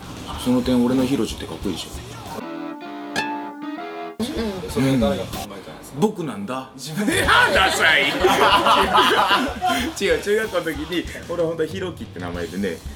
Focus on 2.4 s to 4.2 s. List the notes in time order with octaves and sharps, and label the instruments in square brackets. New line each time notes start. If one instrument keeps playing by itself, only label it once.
[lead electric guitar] B3 E4 [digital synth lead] D4
[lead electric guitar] G#3 F4
[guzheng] G#5 A5
[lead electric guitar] D#4
[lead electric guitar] E4 G#4 [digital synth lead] F5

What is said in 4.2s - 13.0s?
それ誰が考えたん。ですか、僕なんだ。自分で。ダサい違う中学校の時に俺本当はヒロキって名前でね